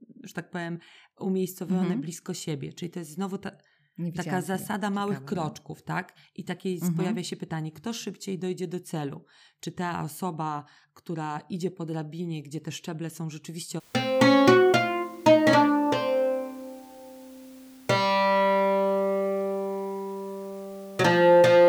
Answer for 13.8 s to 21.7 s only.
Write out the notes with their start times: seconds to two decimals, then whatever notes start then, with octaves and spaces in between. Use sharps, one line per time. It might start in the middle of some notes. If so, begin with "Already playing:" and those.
13.95 C4
14.21 C#4
14.47 F#4
14.74 F4
15.26 D#4
15.47 C#4
15.53 D4
15.92 C4
17.89 G3
20.99 F#3
21.04 F3
21.44 F3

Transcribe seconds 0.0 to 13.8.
że tak powiem, umiejscowione mhm. blisko siebie. Czyli to jest znowu ta, Taka zasada małych Ciekawe, no. kroczków, tak? I takie mhm. pojawia się pytanie, kto szybciej dojdzie do celu? Czy ta osoba, która idzie po drabinie, gdzie te szczeble są rzeczywiście